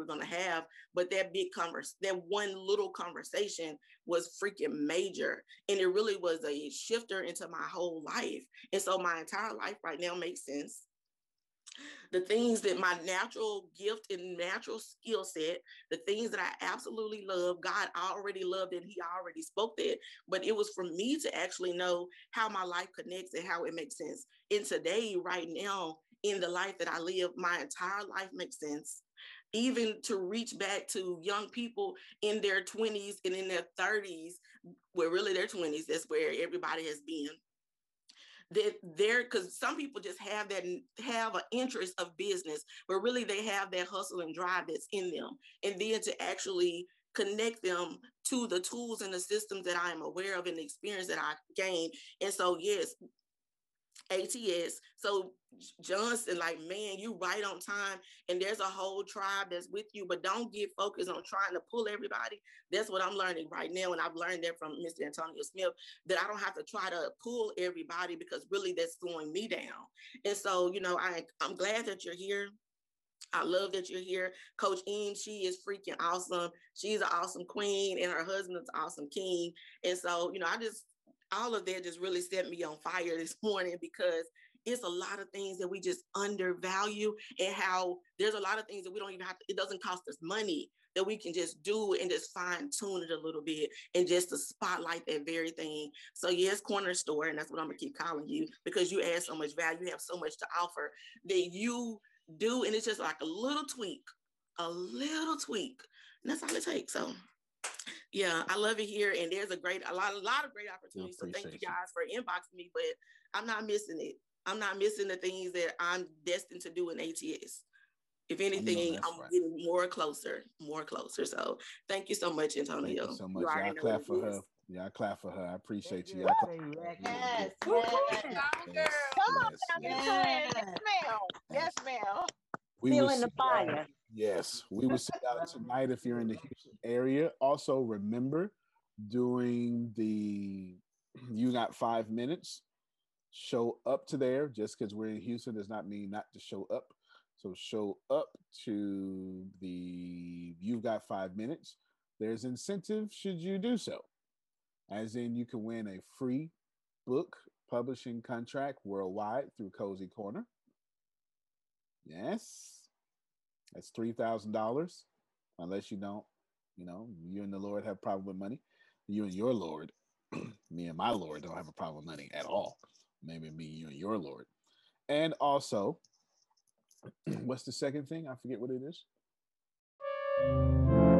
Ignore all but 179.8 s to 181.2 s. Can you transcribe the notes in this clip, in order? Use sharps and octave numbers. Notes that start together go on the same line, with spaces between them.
C#5 D5
D#2 C3
F3 A3 C#4 E4 C5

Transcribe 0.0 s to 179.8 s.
were going to have, but that big converse, that one little conversation was freaking major, and it really was a shifter into my whole life. And so my entire life right now makes sense. The things that my natural gift and natural skill set, the things that I absolutely love, God already loved and He already spoke that. But it was for me to actually know how my life connects and how it makes sense. And today, right now, in the life that I live, my entire life makes sense. Even to reach back to young people in their 20s and in their 30s, where really their 20s, that's where everybody has been. That they're because some people just have that have an interest of business, but really they have that hustle and drive that's in them. And then to actually connect them to the tools and the systems that I am aware of and the experience that I gained. And so, yes, ATS. So Johnson, like, man, you right on time. And there's a whole tribe that's with you, but don't get focused on trying to pull everybody. That's what I'm learning right now. And I've learned that from Mr. Antonio Smith, that I don't have to try to pull everybody because really that's slowing me down. And so, you know, I, I'm glad that you're here. I love that you're here. Coach Eames, she is freaking awesome. She's an awesome queen, and her husband's awesome king. And so, you know, I just all of that just really set me on fire this morning because it's a lot of things that we just undervalue and how there's a lot of things that we don't even have to, it doesn't cost us money that we can just do and just fine tune it a little bit and just to spotlight that very thing. So yes, corner store, and that's what I'm gonna keep calling you because you add so much value, you have so much to offer that you do, and it's just like a little tweak, a little tweak, and that's all it takes. So yeah, I love it here, and there's a great, a lot, a lot of great opportunities. So thank you guys for inboxing me, but I'm not missing it. I'm not missing the things that I'm destined to do in ATS. If anything, I'm right. getting more closer, more closer. So thank you so much, Antonio. Thank you so much. Y'all clap for her. Y'all clap for her. I appreciate you. Y'all clap. Yes, yes. yes. Come on, yes. yes, ma'am. Yes, ma'am. We Feeling the fire. Out, yes, we will see y'all tonight if you're in the Houston area. Also, remember doing the you got five minutes show up to there just because we're in Houston does not mean not to show up. So show up to the You've Got Five Minutes. There's incentive should you do so. As in, you can win a free book publishing contract worldwide through Cozy Corner. Yes, that's $3,000. Unless you don't, you know, you and the Lord have problem with money. You and your Lord, me and my Lord don't have a problem with money at all maybe me, you, and your Lord. And also, what's the second thing? I forget what it is.